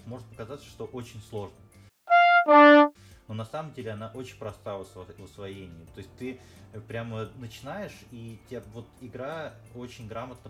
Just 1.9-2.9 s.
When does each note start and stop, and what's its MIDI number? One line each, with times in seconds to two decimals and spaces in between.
2.09 2.37 77
2.48 2.79 62